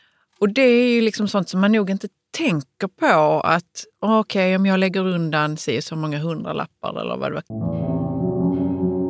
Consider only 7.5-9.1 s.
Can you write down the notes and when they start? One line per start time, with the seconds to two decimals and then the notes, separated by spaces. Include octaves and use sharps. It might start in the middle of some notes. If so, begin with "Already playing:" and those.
Already playing: A2
7.61 E2
7.81 C3
8.00 C3
8.20 F#3
8.40 F#2
8.60 F#2
8.79 F#3